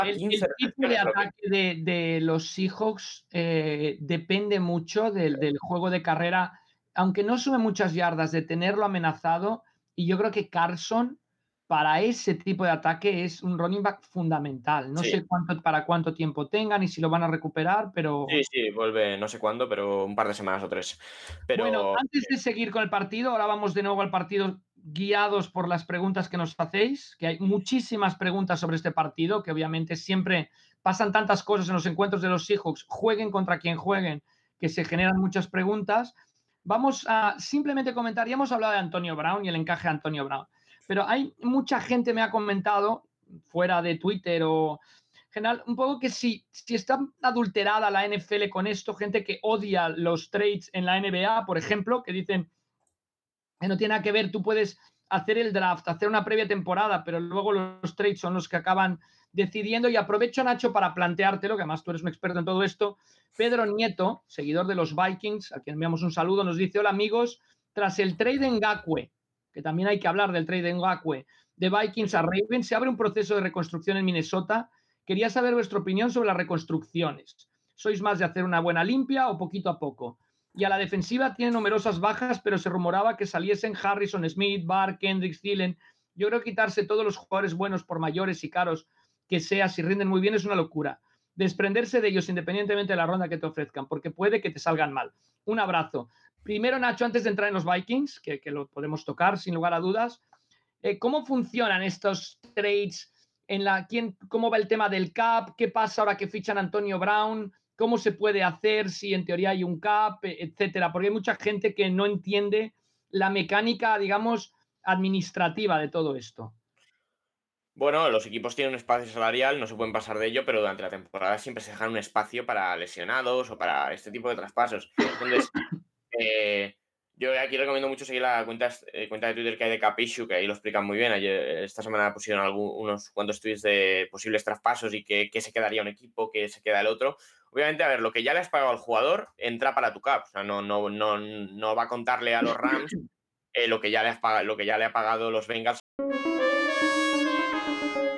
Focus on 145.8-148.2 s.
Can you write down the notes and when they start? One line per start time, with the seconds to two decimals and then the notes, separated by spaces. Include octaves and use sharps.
145.99 C#4
146.11 C4 C#5
146.25 E4
146.38 C4 D5
146.49 C#4
146.58 D4
146.68 D#4 C#5
146.82 D#4
147.13 D4
147.25 D#4 C5
147.39 E4
147.53 D#4 G#4
147.67 D4
147.82 D4
147.95 C#4